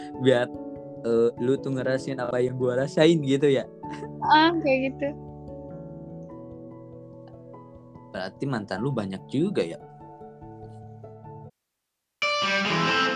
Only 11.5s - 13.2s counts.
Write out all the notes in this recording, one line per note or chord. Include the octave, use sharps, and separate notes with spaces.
D5
G3
E3 G#3
C4 A4